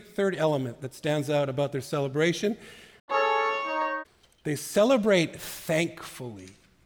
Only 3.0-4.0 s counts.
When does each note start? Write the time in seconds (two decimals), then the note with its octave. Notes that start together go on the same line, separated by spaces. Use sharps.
3.11 C#4 G#4 A4 C#5
3.65 D#4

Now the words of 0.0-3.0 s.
Third element that stands out about their celebration